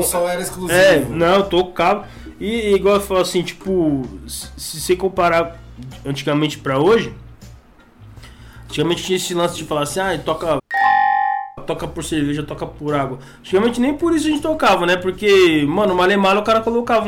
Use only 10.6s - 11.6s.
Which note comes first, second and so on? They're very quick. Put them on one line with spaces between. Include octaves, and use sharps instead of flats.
A#6 G5 A6 G#5 C6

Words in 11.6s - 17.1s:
toca por cerveja, toca por água. Antigamente nem por isso a gente tocava, né? Porque, mano, malemalo o cara colocava